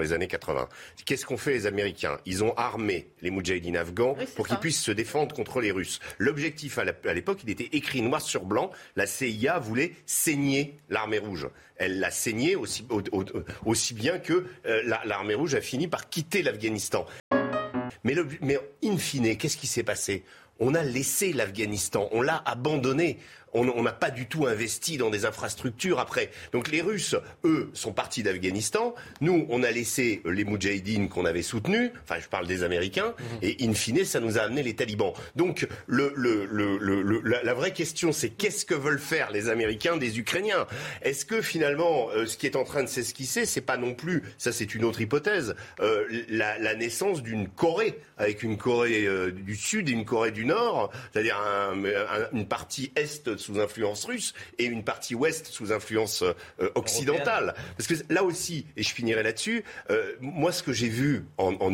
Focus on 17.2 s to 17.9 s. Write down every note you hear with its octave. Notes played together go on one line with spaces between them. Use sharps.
B2 G#3 C#4 C#5
D#5
B2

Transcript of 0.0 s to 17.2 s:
les années 80. Qu'est-ce qu'ont fait les Américains? Ils ont armé les Moudjahidines afghans pour qu'ils puissent se défendre contre les Russes. L'objectif à l'époque, il était écrit noir sur blanc. La CIA voulait saigner l'armée rouge. Elle l'a saigné aussi, aussi bien que euh, l'armée rouge a fini par quitter l'Afghanistan.